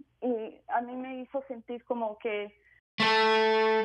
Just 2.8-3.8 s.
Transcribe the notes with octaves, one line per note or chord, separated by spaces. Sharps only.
A3 A4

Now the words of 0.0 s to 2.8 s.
y a mí me hizo sentir como que